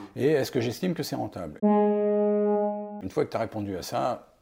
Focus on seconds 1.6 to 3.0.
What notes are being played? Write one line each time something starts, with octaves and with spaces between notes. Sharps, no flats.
G#3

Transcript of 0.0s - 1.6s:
et est-ce que j'estime que c'est rentable.